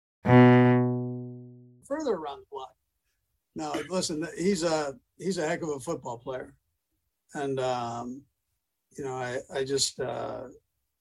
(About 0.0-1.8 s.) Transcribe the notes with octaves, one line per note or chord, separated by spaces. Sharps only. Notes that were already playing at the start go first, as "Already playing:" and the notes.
B2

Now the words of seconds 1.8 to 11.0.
further around the block. No, listen, he's a he's a heck of a football player, and um, you know, I, I just, uh,